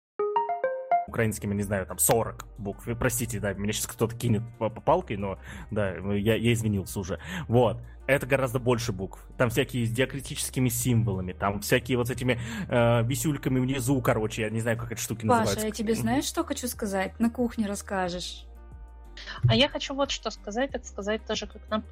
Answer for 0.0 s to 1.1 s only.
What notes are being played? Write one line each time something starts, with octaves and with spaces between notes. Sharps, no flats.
G#4
A#5
F5
C5
F5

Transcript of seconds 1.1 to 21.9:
украинским, не знаю, там 40 букв. Простите, да, меня сейчас кто-то кинет по, по палкой, но да, я, я извинился уже. Вот это гораздо больше букв. Там всякие с диакритическими символами, там всякие вот с этими э, висюльками внизу, короче, я не знаю, как эти штуки Паша, называются. Паша, я тебе знаешь, что хочу сказать? На кухне расскажешь. А я хочу вот что сказать, так сказать тоже как на,